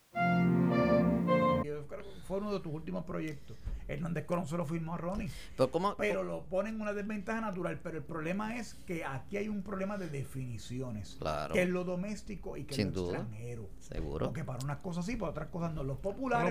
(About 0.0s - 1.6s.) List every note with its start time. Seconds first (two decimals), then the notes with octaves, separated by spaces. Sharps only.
0.16 D2 C3 F3 A#3 F5
0.72 D5
1.27 F2 D3 A#3 C5